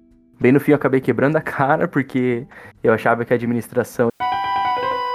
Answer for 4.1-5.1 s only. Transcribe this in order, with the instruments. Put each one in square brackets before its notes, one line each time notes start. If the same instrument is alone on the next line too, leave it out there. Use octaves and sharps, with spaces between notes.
[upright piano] F#5 [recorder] B5
[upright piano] G5
G5
G5
F#5
B4
C5
B4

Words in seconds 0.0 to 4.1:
Bem no fim, eu acabei quebrando a cara porque eu achava que a administração